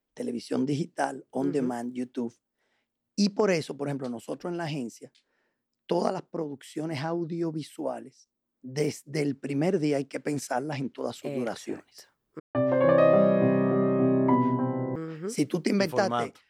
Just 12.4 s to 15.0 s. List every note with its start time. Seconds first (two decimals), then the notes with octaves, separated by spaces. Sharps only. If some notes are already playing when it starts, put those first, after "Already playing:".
12.55 C3 D5
12.72 C5
12.81 E3 C#5
12.89 D5
12.98 D#5
13.13 G3
13.41 C3
13.71 G3
14.00 C3
14.28 B2 B5
14.59 C4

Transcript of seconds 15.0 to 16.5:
Si tú te inventaste